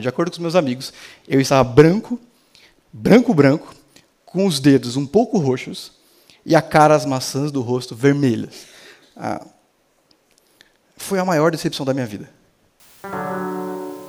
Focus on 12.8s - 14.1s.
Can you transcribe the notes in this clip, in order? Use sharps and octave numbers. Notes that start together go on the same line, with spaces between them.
G3
D3 F#3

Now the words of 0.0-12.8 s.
De acordo com os meus amigos, eu estava branco, branco, branco, com os dedos um pouco roxos e a cara, as maçãs do rosto vermelhas. Ah, foi a maior decepção da minha vida.